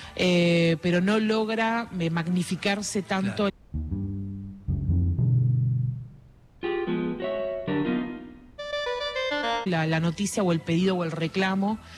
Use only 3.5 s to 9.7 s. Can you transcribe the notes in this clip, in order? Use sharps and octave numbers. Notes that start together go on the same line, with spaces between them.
D#2
G2
F#1 C#2 F#2
F2 D#3 C4
G2 B2 D3 E3
F4 G4 G#4
F3 G#3 B3
F#4 C#5 E5
D3 F#3 D4 G4 A#4
A#3 B3 D#4 F4
D5
D5
B4
D5
C5
D4
A#3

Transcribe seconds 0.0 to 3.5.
eh, pero no logra eh, magnificarse tanto Claro.